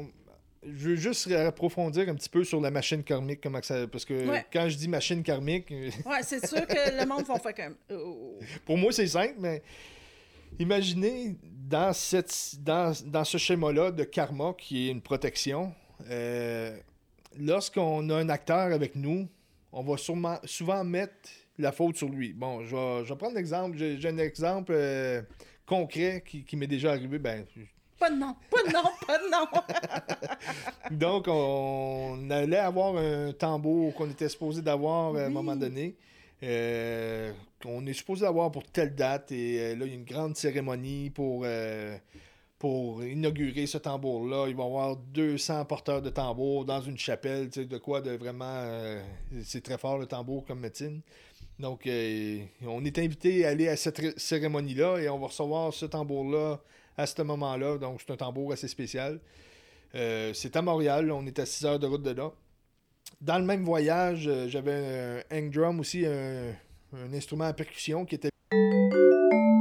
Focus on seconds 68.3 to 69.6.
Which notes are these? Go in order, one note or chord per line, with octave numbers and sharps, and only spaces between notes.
G3 A4
B4
D4 F#4 C5
E5
A3 D5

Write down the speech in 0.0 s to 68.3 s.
je veux juste approfondir un petit peu sur la machine karmique, comment ça, parce que quand je dis machine karmique... ouais, c'est sûr que le monde va faire comme... Oh. Pour moi, c'est simple, mais imaginez dans, cette, dans, dans ce schéma-là de karma qui est une protection, euh, lorsqu'on a un acteur avec nous, on va sûrement, souvent mettre la faute sur lui. Bon, je vais, prendre l'exemple. J'ai, un exemple euh, concret qui, m'est déjà arrivé. Ben, Pas de nom, pas de nom, pas de nom. Donc, on allait avoir un tambour qu'on était supposé d'avoir à un moment donné. Euh, on est supposé d'avoir pour telle date. Et euh, là, il y a une grande cérémonie pour, euh, pour inaugurer ce tambour-là. Il va y avoir 200 porteurs de tambour dans une chapelle. Tu de quoi de vraiment. euh, c'est très fort le tambour comme médecine. Donc, euh, on est invité à aller à cette ré- cérémonie-là et on va recevoir ce tambour-là à ce moment-là. Donc, c'est un tambour assez spécial. Euh, c'est à Montréal, on est à 6 heures de route de là. Dans le même voyage, j'avais un hang drum aussi, un instrument à percussion qui était